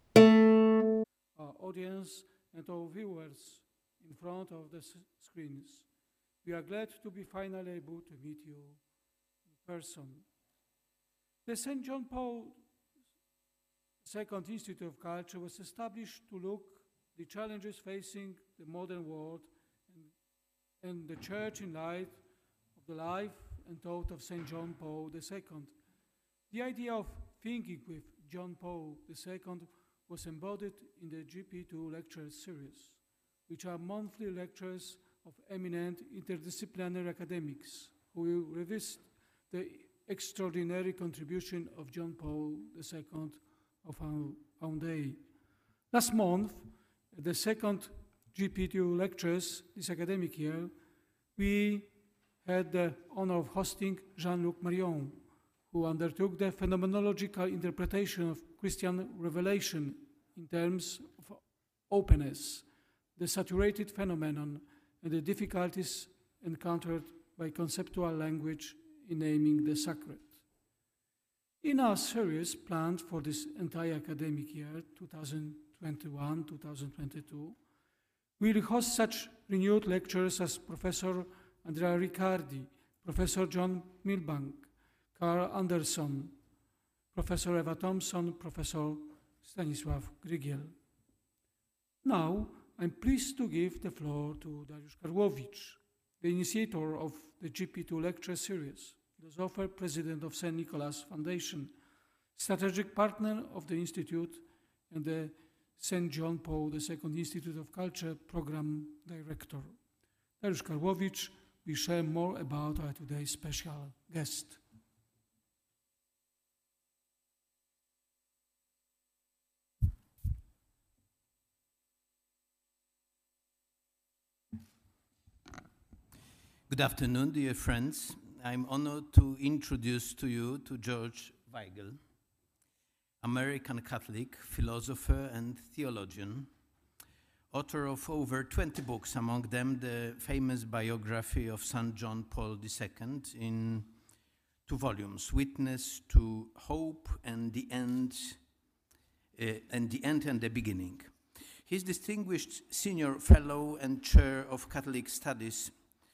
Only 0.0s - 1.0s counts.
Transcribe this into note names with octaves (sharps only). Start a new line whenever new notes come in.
A3